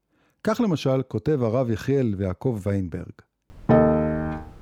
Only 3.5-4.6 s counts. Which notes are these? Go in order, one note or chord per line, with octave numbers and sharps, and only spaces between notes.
D#2 A4 D#5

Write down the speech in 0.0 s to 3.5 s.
כך למשל כותב הרב יחיאל ויעקב ויינברג: